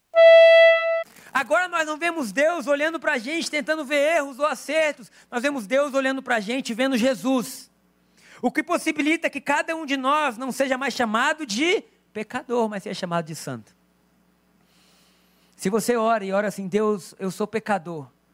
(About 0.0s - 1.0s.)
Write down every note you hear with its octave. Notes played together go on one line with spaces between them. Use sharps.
E5